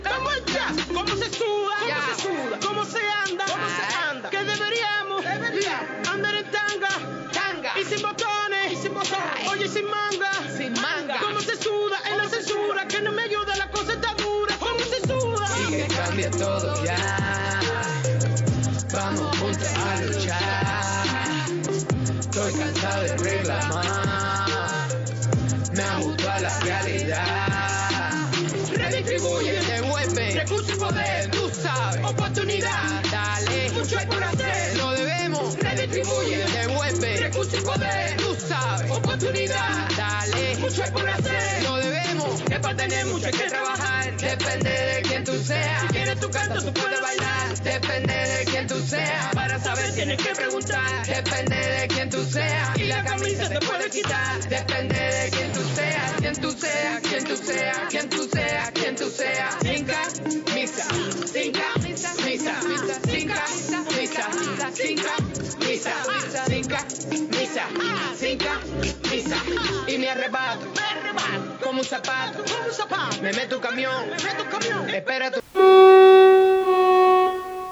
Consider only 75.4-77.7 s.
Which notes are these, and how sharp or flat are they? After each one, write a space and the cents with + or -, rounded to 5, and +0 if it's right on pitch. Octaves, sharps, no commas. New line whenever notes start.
F#4 +45
F#4 +0